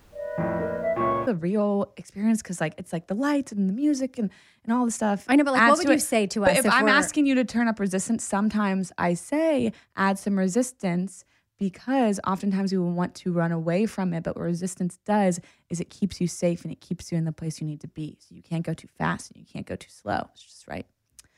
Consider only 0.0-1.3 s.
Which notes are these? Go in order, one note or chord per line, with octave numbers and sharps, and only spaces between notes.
B4 D5 D#5
F2 A2
A#3
E5
C#2 A#2 C#5 C#6